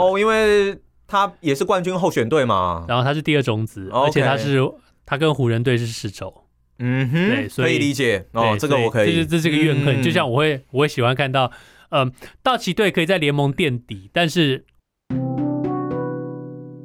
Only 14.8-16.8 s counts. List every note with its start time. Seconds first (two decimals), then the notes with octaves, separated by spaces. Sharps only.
15.10 C3 E3 B3 C4
15.38 D4
15.64 F#4
15.91 C3 E3 B3 B4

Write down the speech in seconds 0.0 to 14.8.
哦，因为 他也是冠军候选队嘛，然后他是第二种子，okay. 而且他是他跟湖人队是世仇。嗯哼，对，所以可以理解哦，这个我可以。这是这是个怨恨，嗯、就像我会我会喜欢看到，嗯、呃，道奇队可以在联盟垫底，但是。